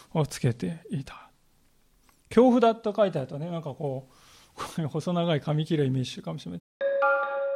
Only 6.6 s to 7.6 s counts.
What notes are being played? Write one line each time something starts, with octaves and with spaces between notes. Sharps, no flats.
C#5
G#5 D6 F6
C#5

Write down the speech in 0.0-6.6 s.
つけていた。恐怖だと書いてあるとね、なんかこう、細長い紙切れイメージかもしれない。